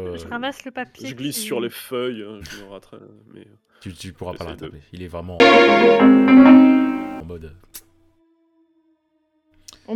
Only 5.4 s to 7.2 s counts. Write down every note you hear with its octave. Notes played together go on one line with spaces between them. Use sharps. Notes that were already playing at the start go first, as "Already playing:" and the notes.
Already playing: A#3 C#4 D#4 F4 A#4 C#5
A#3
G#3
A#3
G#3 C4
C4
C#4
C4 D#4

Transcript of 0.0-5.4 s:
euh, Je ramasse le papier. Je glisse qui- sur les feuilles, hein, je me rattrape, mais... tu, tu pourras pas le de- rattraper. Il est vraiment